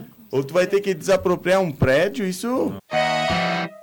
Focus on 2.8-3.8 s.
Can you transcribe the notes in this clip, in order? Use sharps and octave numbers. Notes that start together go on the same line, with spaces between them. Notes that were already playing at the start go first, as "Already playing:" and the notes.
D#2 D#5 E5 F#5
E3 F3 G3 E4